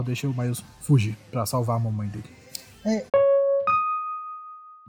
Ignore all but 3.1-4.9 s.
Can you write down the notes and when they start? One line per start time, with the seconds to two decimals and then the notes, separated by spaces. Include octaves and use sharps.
3.14 C#5
3.67 D#6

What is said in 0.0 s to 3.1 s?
deixa o Miles fugir pra salvar a mamãe dele. É,